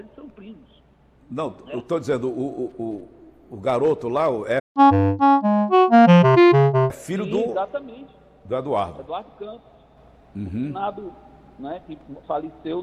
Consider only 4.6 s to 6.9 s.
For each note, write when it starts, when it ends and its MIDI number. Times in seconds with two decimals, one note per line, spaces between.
4.78 4.90 61
4.91 5.12 43
5.21 5.36 61
5.43 5.65 56
5.71 5.85 66
5.91 6.03 58
6.07 6.21 53
6.23 6.36 48
6.36 6.53 65
6.53 6.68 49
6.74 6.86 48